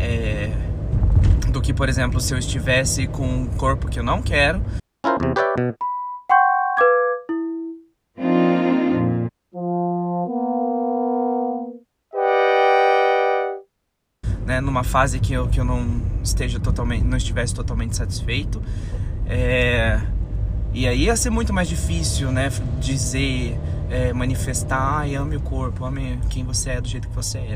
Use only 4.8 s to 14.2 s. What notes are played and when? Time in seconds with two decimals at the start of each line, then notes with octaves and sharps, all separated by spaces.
5.04 C#4 E4 F4 A#4 C5
5.20 E2 C3
5.36 G4 B4 C#5 D5 E5 G5
5.58 B2
5.81 B5
6.29 F#5 G5 C6 C#6 G6
6.77 B4 F5 D6 G#6
7.29 E4
8.18 F3 A#3 C4 D4 D#4 F4
8.93 F2 A#2
9.54 F3
10.27 A#3 B3
12.14 G4 B4 D5 D#5 F#5 G5